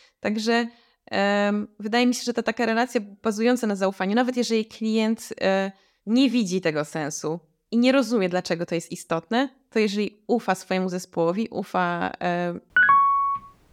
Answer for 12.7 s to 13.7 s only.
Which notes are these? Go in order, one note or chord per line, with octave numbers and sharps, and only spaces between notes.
F#6
G#6
C#6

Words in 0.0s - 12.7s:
Także um, wydaje mi się, że ta taka relacja bazująca na zaufaniu, nawet jeżeli klient nie widzi tego sensu i nie rozumie, dlaczego to jest istotne, to jeżeli ufa swojemu zespołowi, ufa e,